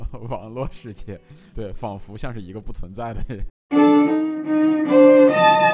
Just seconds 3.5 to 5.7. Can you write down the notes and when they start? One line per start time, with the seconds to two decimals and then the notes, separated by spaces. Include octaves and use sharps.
3.71 D4 A4
4.07 D#4
4.44 D#4
4.86 D4 C5
5.30 D#5 A5